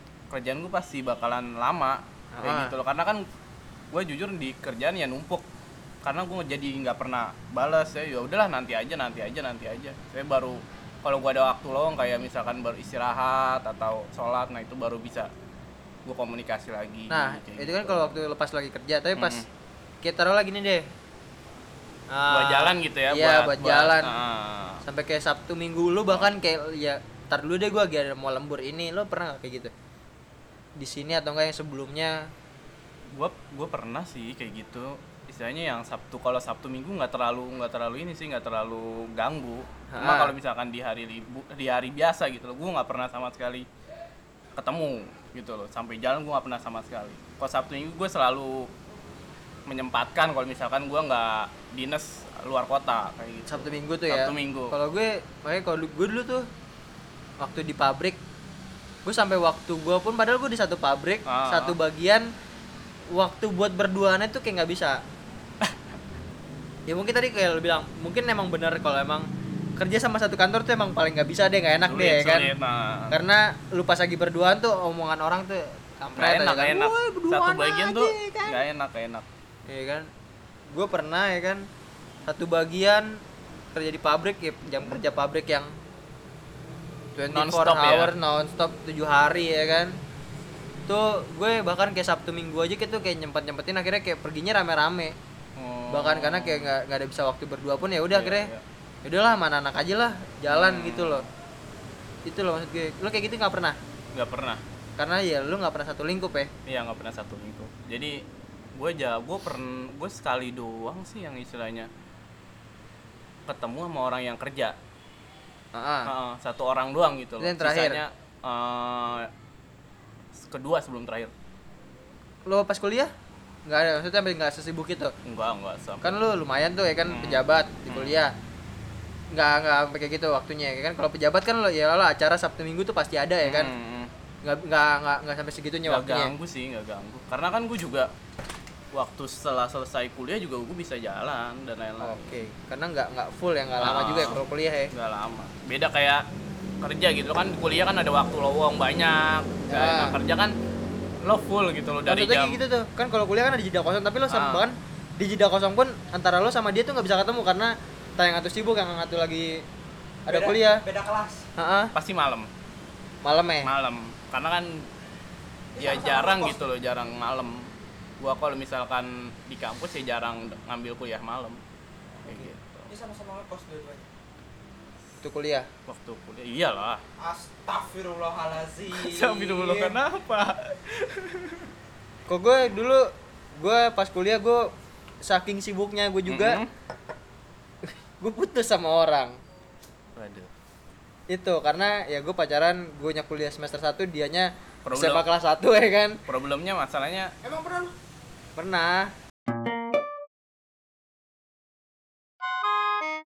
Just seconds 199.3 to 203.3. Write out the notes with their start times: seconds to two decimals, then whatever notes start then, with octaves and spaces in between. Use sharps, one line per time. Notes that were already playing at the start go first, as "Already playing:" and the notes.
199.48 A#2
199.66 A#3
199.94 D5
202.42 F#5 C6
202.63 G#4 C6 D#6
203.01 D#4